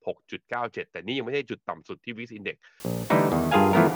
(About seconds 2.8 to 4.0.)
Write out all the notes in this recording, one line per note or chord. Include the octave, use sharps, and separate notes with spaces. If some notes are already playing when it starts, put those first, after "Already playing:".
A#1
D3 E3 G3 A3 D#4 E4
E2 D#3
G2 F4 G#4 A#4 F5 G#5
E3 F3 A3 B3 A#4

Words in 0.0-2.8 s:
16.97 แต่นี่ยังไม่ใช่จุดต่ำสุดที่ Wix Index